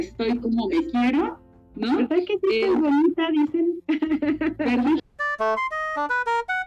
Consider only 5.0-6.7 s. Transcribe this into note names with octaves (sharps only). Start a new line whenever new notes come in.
D5
A3
C6
D#5
D4
B4
A#4
F#5